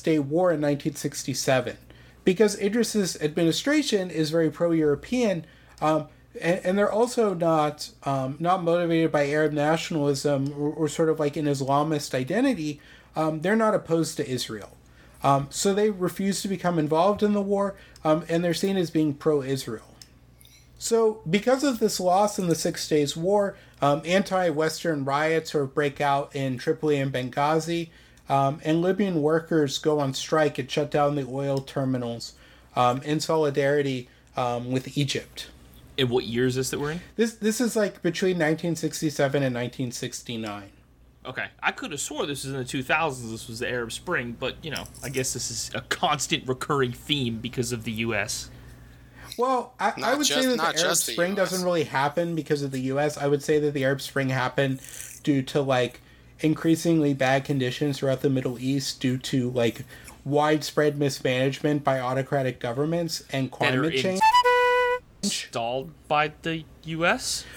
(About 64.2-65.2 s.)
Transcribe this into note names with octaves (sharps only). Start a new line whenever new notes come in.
A5
B5
B4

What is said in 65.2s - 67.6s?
installed by the U.S.